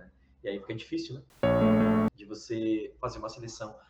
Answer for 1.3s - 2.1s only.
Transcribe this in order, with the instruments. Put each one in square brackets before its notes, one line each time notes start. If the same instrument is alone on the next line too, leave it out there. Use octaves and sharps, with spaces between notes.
[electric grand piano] A#1 C#5
A3
A3